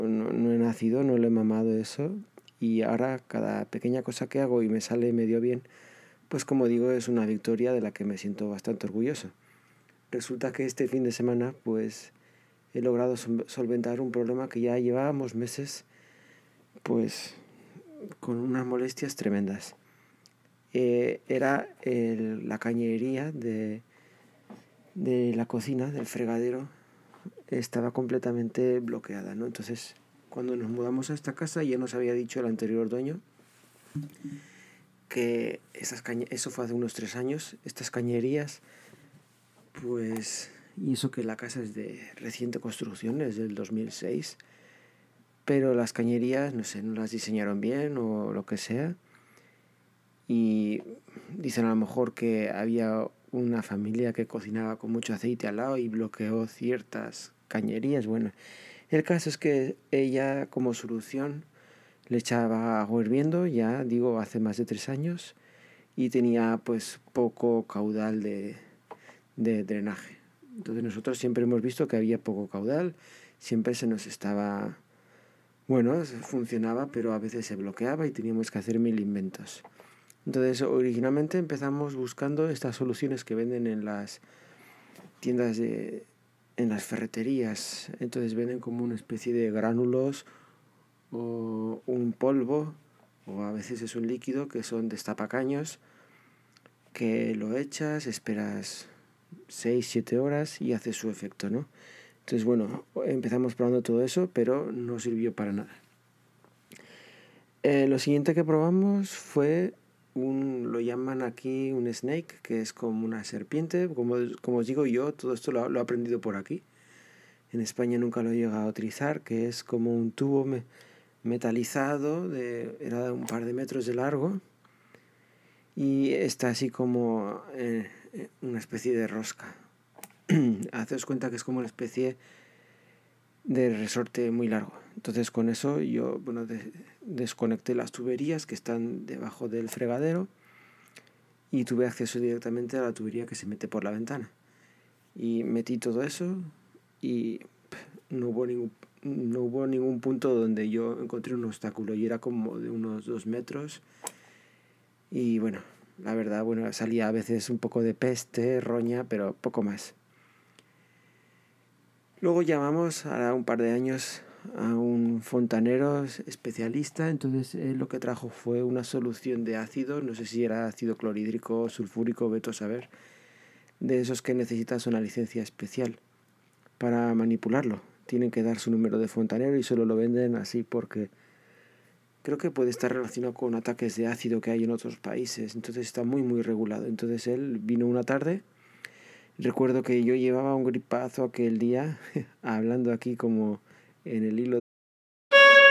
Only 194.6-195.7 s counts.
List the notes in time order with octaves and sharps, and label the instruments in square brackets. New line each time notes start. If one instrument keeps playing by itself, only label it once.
[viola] C#5